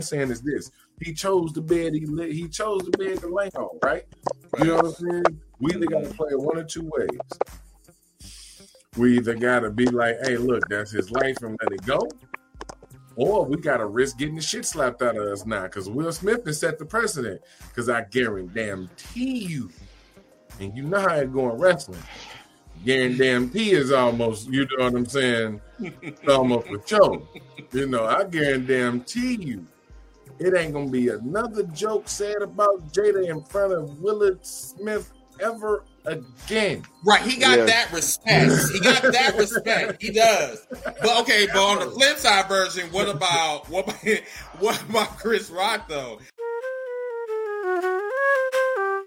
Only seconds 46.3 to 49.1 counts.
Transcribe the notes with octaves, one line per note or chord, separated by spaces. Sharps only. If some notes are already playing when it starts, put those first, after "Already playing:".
A#4
C5
B4
A#4
A4
G#4
F#4
F4
F#4
G#4
C5
C#5
C5
C5
G4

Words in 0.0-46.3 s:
saying is this: he chose the bed he lit. He chose the bed to lay on, right? You know what I'm saying? We either got to play it one or two ways. We either got to be like, hey, look, that's his life and let it go, or we got to risk getting the shit slapped out of us now because Will Smith has set the precedent. Because I guarantee you, and you know how it going wrestling. Guarantee is almost, you know what I'm saying? Almost a joke. You know, I guarantee you, it ain't gonna be another joke said about Jada in front of Willard Smith ever again. Right, he got Yeah. that respect. He got that respect. He does. But okay, but on the flip side version, what about what about, what about Chris Rock though?